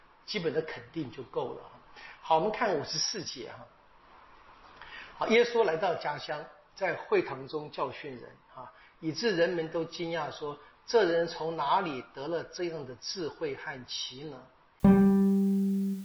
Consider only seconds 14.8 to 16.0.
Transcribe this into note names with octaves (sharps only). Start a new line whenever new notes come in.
G3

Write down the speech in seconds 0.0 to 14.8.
基本的肯定就够了好，我们看五十四节哈。好，耶稣来到家乡，在会堂中教训人啊，以致人们都惊讶说：“这人从哪里得了这样的智慧和奇能？”